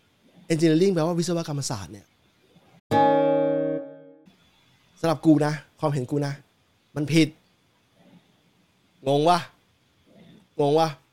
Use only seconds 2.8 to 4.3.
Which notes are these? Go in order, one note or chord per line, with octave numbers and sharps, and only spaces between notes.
D#3 C#4